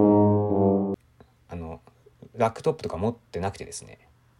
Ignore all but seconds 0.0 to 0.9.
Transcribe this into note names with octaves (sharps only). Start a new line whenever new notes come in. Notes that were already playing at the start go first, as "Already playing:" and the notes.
Already playing: G#2
G2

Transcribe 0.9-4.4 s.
あのラップトップとか持ってなくてですね